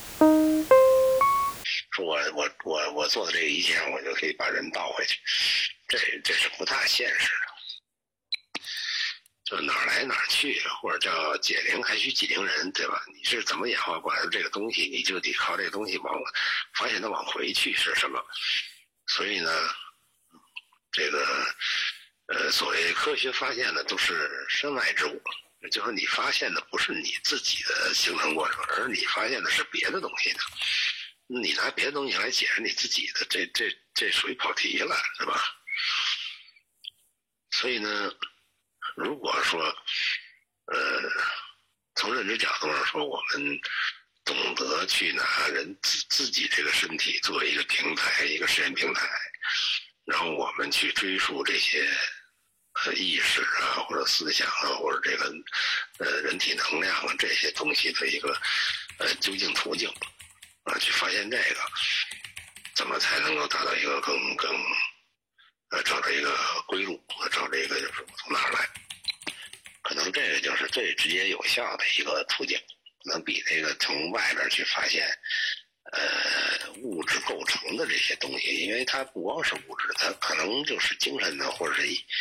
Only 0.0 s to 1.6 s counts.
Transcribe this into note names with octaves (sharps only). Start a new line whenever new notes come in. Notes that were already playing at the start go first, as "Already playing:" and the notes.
D#4
C5
C#6